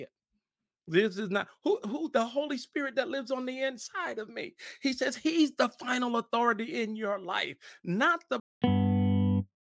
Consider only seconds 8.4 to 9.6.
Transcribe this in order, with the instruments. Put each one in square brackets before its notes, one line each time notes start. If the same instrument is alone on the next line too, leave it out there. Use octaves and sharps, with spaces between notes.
[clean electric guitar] G2 B3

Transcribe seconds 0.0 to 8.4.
it. This is not who, who the Holy Spirit that lives on the inside of me. He says he's the final authority in your life, not the